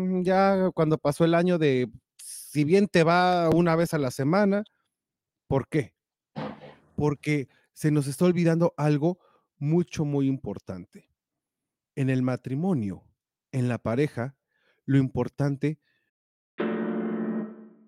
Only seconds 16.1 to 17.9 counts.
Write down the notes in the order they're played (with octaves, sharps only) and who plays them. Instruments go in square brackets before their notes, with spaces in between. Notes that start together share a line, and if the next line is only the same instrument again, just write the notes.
[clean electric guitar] F3 F#3 A3 A#3 D4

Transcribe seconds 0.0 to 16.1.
ya cuando pasó el año de, si bien te va una vez a la semana, ¿por qué? Porque se nos está olvidando algo mucho, muy importante. En el matrimonio, en la pareja, lo importante